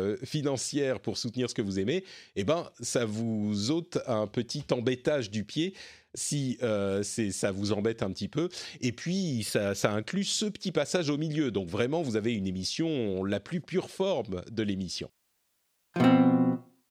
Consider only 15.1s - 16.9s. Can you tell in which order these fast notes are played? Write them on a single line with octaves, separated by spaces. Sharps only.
F3 B2 C4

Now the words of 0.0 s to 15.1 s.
financière pour soutenir ce que vous aimez, eh ben, ça vous ôte un petit embêtement du pied si euh, ça vous embête un petit peu. Et puis, ça, inclut ce petit passage au milieu. Donc, vraiment, vous avez une émission, la plus pure forme de l'émission.